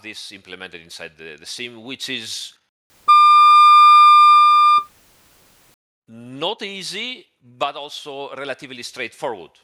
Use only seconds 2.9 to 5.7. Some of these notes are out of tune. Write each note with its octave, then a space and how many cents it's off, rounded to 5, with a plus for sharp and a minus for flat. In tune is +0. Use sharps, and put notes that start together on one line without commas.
D6 +35